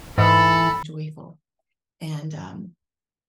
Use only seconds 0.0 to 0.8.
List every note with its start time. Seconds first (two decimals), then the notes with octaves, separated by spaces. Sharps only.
0.18 G#2 E3 A4 B5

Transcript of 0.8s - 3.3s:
joyful. And um,